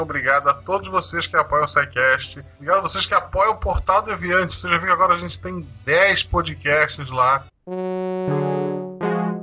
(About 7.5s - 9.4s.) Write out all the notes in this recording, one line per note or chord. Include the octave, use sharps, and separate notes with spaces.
F#3
D3 G#4
F3 G#3 F#4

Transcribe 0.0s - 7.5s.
Obrigado a todos vocês que apoiam o SciCast. Obrigado a vocês que apoiam o Portal Deviante. Você já viu que agora a gente tem 10 podcasts lá.